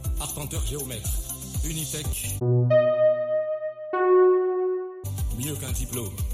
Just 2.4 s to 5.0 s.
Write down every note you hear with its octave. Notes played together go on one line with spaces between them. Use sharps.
B2
D#5
F#4